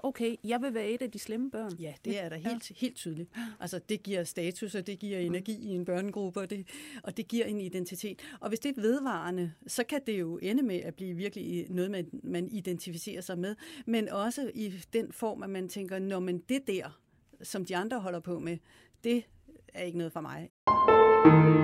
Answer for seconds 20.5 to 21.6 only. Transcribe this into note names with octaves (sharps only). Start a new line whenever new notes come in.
C6
A4
D#3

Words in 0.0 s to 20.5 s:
okay, jeg vil være et af de slemme børn? Ja, det er der helt, ja. helt tydeligt. Altså det giver status, og det giver energi i en børnegruppe, og det, og det giver en identitet. Og hvis det er vedvarende, så kan det jo ende med at blive virkelig noget, man, man identificerer sig med. Men også i den form, at man tænker, når man det der, som de andre holder på med, det er ikke noget for mig.